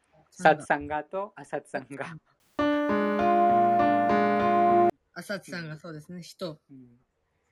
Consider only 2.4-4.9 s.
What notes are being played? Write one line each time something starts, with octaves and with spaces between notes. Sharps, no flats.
D4
G#3
F4
A#2
D4
G#3
F4
A#2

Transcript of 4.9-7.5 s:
アサツさんがそうですね、人。うん